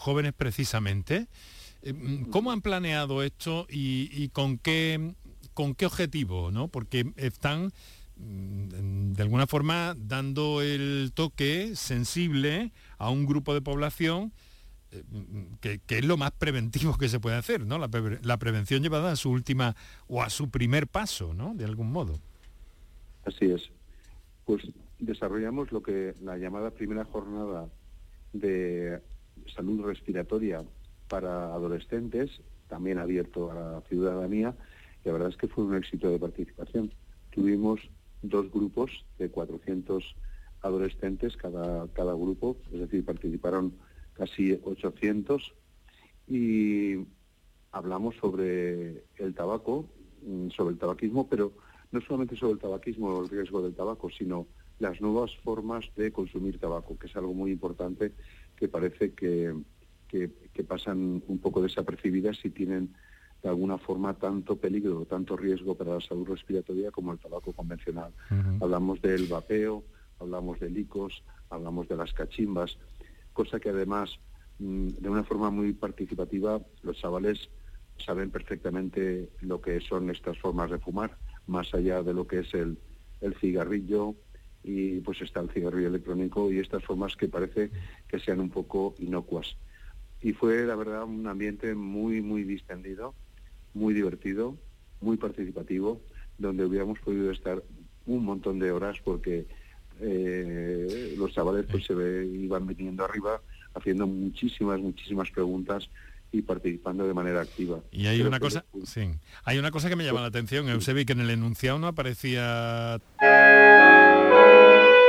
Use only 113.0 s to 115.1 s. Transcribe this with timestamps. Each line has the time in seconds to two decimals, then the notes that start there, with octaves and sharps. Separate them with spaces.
113.21 C#3 G#3 C#4 G#5
113.76 G#2 F#3 C#4
114.31 A2 G#3 C#4 B4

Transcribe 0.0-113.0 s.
jóvenes precisamente. Eh, mm, ¿Cómo han planeado esto y, con, qué, con qué objetivo? ¿no? Porque están mm, de alguna forma dando el toque sensible a un grupo de población que, es lo más preventivo que se puede hacer, ¿no? La, prevención llevada a su última o a su primer paso, ¿no? De algún modo. Así es. Pues desarrollamos lo que la llamada primera jornada de salud respiratoria para adolescentes, también abierto a la ciudadanía, y la verdad es que fue un éxito de participación. Tuvimos dos grupos de 400 adolescentes cada, cada grupo, es decir, participaron casi 800, y hablamos sobre el tabaco, mm, sobre el tabaquismo, pero no solamente sobre el tabaquismo o el riesgo del tabaco, sino las nuevas formas de consumir tabaco, que es algo muy importante que parece que, que, pasan un poco desapercibidas y tienen de alguna forma tanto peligro, tanto riesgo para la salud respiratoria como el tabaco convencional. Hablamos del vapeo, hablamos de licos, hablamos de las cachimbas, cosa que además mm, de una forma muy participativa los chavales saben perfectamente lo que son estas formas de fumar, más allá de lo que es el, cigarrillo y pues está el cigarrillo electrónico y estas formas que parece que sean un poco inocuas. Y fue, la verdad, un ambiente muy, muy distendido, muy divertido, muy participativo, donde hubiéramos podido estar un montón de horas porque eh, los chavales pues se ve, iban viniendo arriba haciendo muchísimas, muchísimas preguntas y participando de manera activa. Y hay una cosa, sí, hay una cosa que me llama la atención, Eusebi, que en el enunciado no aparecía